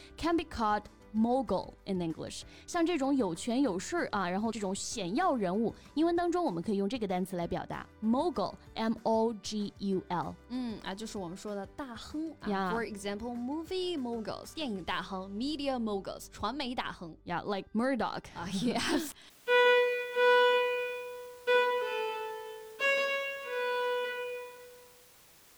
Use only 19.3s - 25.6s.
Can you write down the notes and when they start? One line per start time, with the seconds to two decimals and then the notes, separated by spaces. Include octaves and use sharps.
19.48 B4
20.14 B4
21.47 B4
21.80 A4
22.79 C#5
23.46 B4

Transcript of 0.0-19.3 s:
can be called mogul in English，像这种有权有势啊，然后这种显要人物，英文当中我们可以用这个单词来表达 mogul，m o g u l。嗯啊，就是我们说的大亨啊。For example, movie moguls，电影大亨；media moguls，传媒大亨。Yeah，like Murdoch 啊，Yes。